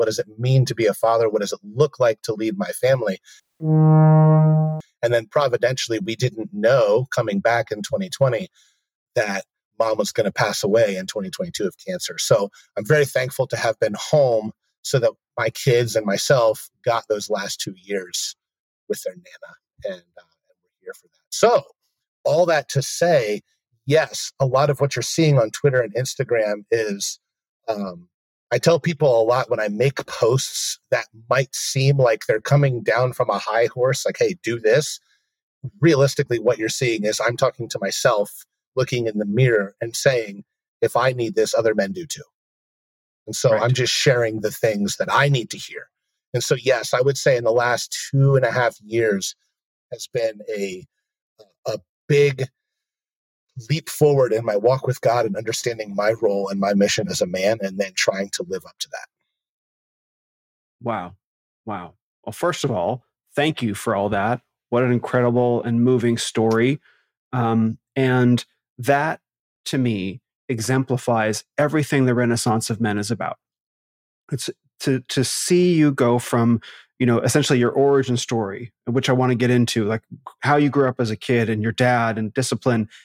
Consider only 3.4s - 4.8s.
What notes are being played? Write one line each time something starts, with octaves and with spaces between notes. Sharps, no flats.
D#3